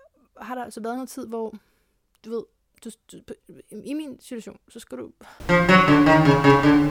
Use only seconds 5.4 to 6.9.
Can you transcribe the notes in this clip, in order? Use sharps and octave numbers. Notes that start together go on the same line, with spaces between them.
F3
F#3
D3
D#3
C#3
C#3
D3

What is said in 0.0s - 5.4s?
har der altså været noget tid, hvor du ved, du, du, i min situation, så skal du